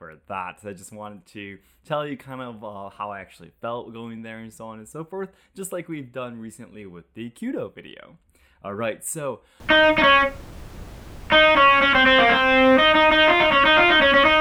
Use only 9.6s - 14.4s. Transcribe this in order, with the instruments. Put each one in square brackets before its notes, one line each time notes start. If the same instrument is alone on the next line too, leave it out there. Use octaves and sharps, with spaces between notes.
[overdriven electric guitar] D#4
D#4
C#4
D#4
C#4
C#4
C4
C4
A#3
C4
D#4
D#4
D#4
F4
D#4
C#4
D#4
F4
D#4
C#4
C#4
D#4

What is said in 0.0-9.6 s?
for that. So I just wanted to tell you kind of uh, how I actually felt going there and so on and so forth, just like we've done recently with the Kudo video. All right, so